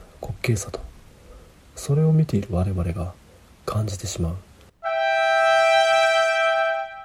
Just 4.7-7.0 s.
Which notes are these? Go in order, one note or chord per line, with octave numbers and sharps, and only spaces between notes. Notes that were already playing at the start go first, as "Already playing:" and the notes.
E5 G5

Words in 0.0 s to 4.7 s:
滑稽さとそれを見ている我々が感じてしまう